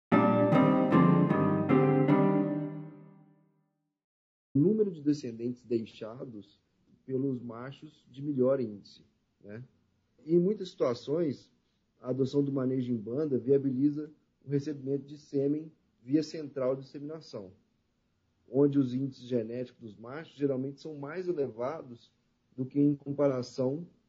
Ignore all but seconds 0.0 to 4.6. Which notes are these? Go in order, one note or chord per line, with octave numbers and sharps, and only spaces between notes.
A#2 G3 D4
D#2 D#3 G3 C4
G2 D3 F3 G#3 C4
G#2 D#3 G3
D3 G#3 C4 G4
D#2 D#3 G3 D4